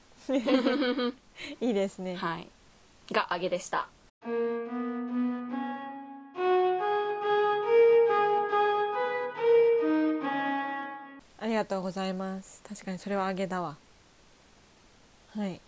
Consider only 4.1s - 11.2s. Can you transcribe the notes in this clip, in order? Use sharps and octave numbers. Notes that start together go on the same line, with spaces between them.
A#3
B3
B3
C#4
F#4
G#4
G#4
A#4
G#4
G#4
B4
A#4
D#4
C#4